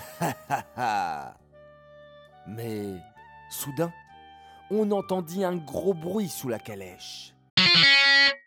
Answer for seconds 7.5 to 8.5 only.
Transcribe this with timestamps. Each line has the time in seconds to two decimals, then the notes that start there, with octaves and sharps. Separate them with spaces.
7.58 F#3
7.66 F4
7.74 E3
7.83 C#4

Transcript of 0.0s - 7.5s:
Ha ha Mais soudain, on entendit un gros bruit sous la calèche.